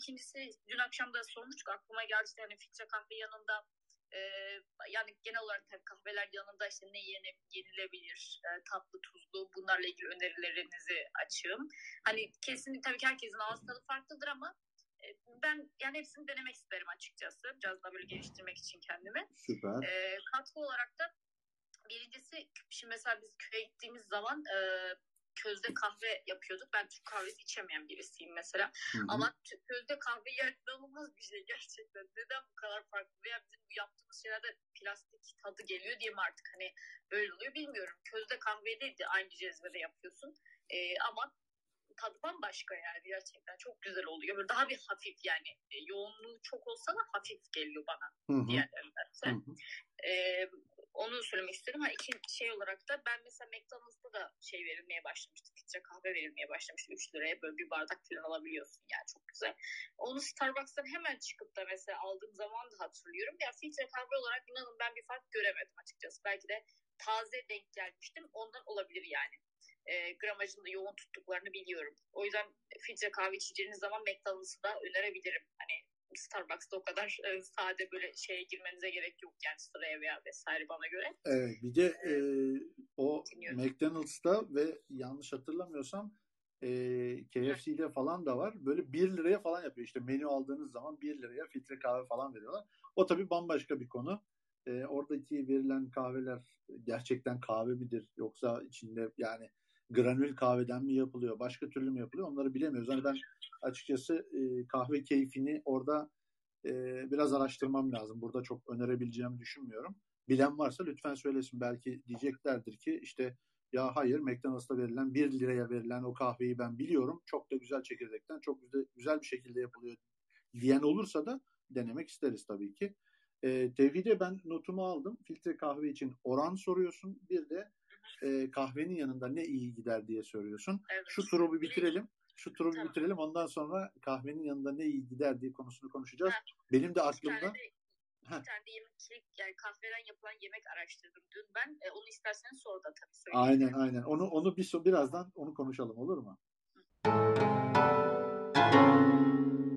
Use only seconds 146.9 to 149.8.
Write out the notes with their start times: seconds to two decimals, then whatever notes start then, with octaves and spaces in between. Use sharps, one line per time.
147.05 A2 G#3 A4
147.36 C3 G#3
147.75 G3 B3 A4 B4
148.55 A2 F4 B4 G#5 A5
148.72 C#3 C4 C#4 A4 C5 A#5